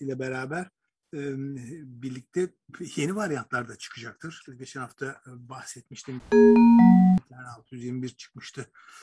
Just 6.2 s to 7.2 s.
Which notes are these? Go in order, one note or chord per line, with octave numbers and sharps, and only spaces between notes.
A#3 G#4
A#3
F#3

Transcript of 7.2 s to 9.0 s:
bir tane 621 çıkmıştı.